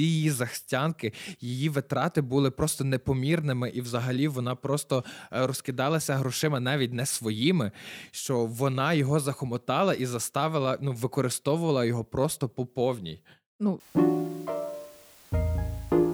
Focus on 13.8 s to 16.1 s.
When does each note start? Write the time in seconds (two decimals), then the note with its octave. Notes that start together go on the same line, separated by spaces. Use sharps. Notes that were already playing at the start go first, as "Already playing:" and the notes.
13.95 E3 F#3 D4 F4 F#4
14.47 A#4 D5 E5 C6
15.32 A1 E2 A#4 D#5 C7
15.55 A1 G#5
15.92 E3 D4 F4 G#4 A#4 D5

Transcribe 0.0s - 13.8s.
її захстянки. Її витрати були просто непомірними, і взагалі вона просто е, розкидалася грошима навіть не своїми, що вона його захомотала і заставила, ну використовувала його просто по повній. Ну